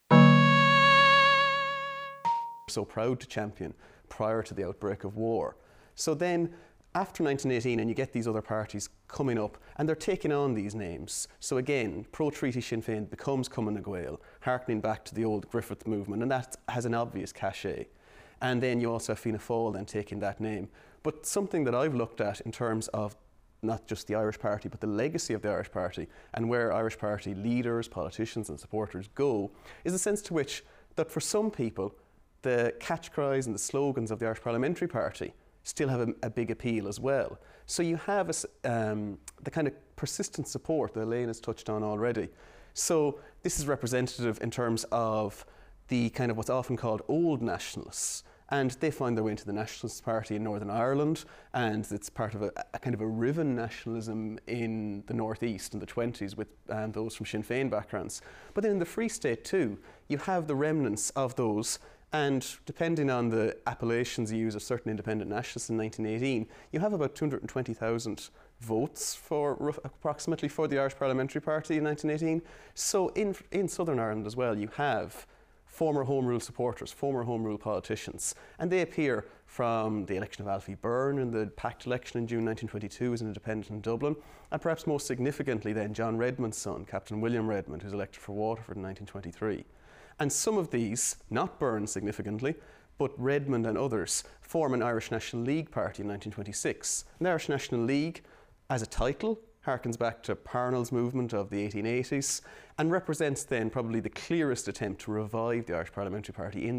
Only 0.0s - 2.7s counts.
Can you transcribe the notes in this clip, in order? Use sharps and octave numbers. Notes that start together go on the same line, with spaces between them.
D3 F#3 A#3 C#5
A#5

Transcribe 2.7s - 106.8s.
so proud to champion prior to the outbreak of war. So then after 1918, and you get these other parties coming up, and they're taking on these names. So again, pro-treaty Sinn Féin becomes Cumann na nGaedheal, harkening back to the old Griffith movement, and that has an obvious cachet. And then you also have Fianna Fáil then taking that name. But something that I've looked at in terms of not just the Irish Party, but the legacy of the Irish Party and where Irish Party leaders, politicians, and supporters go, is a sense to which that for some people, the catch cries and the slogans of the Irish Parliamentary Party still have a, a big appeal as well. So you have a, um, the kind of persistent support that Elaine has touched on already. So this is representative in terms of the kind of what's often called old nationalists. And they find their way into the Nationalist Party in Northern Ireland, and it's part of a, a kind of a riven nationalism in the Northeast in the 20s with um, those from Sinn Féin backgrounds. But then in the Free State too, you have the remnants of those and depending on the appellations used of certain independent nationalists in 1918, you have about 220,000 votes for approximately for the Irish Parliamentary Party in 1918. So in, in Southern Ireland as well, you have former Home Rule supporters, former Home Rule politicians, and they appear from the election of Alfie Byrne in the Pact election in June 1922 as an independent in Dublin, and perhaps most significantly then John Redmond's son, Captain William Redmond, who's elected for Waterford in 1923. And some of these, not Byrne significantly, but Redmond and others, form an Irish National League party in 1926. The Irish National League, as a title, harkens back to Parnell's movement of the 1880s and represents then probably the clearest attempt to revive the Irish Parliamentary Party in